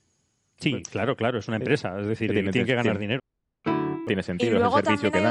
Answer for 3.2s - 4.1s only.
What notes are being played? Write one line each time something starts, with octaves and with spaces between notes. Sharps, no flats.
F#2 D3 A3 E4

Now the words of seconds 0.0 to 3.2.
Sí, claro, claro, es una empresa, es decir, tiene, tiene, que ganar tiene- dinero.